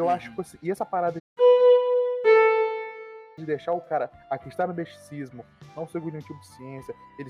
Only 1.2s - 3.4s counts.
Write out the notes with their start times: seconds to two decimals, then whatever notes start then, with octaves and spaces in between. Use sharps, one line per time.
1.39 B4
2.25 A4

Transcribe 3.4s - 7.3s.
de deixar o cara acreditar no misticismo, não ser nenhum tipo de ciência, ele